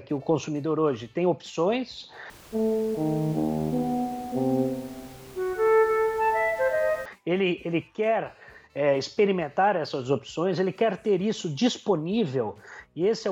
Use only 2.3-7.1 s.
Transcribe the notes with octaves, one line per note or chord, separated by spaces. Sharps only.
A3
D#3
D#2
B3
C3
F#4
A4
A4
A5
E5
C5
D#5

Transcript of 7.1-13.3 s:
ele, ele quer é, experimentar essas opções, ele quer ter isso disponível, e esse é